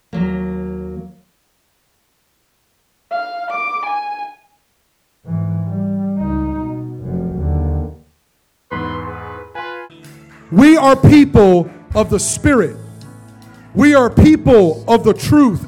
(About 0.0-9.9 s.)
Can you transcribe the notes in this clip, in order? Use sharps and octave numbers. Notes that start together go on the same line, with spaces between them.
D#2 F#3 A#3
F5
D6
G#5
G#2 E3
G3
C#2 D#4
B2
F1 F#2
D#2 D3
E2 G#2 B4 C6
G#4 B4
F4 B4 G#5 C6